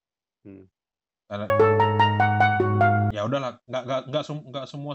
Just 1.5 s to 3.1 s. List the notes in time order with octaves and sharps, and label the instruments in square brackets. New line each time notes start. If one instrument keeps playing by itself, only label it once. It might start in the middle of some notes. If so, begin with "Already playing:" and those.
Already playing: [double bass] G#2 [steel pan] C#5
[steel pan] A4
A#5
A#5
F#5
F#5
[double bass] G#2 [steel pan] F#4
[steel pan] F5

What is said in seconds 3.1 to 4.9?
ya udahlah nggak nggak nggak sem- semua